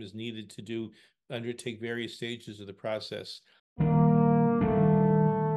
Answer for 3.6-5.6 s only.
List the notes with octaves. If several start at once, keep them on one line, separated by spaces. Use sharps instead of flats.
D#3 G3 A#3 D4
D#3 G3 A3 D4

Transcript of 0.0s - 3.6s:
is needed to do undertake various stages of the process.